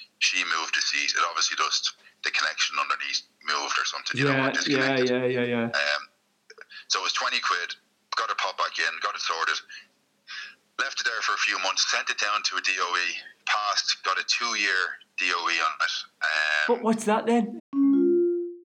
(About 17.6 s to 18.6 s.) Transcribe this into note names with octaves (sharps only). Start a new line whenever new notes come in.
C#4
G#3
F4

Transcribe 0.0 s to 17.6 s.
she moved the seat. It obviously just the connection underneath moved or something. You know, Yeah, or yeah, yeah, yeah, yeah. Um, so it was 20 quid, got it popped back in, got it sorted, left it there for a few months, sent it down to a DOE, passed, got a two year DOE on it. Um, But what's that then?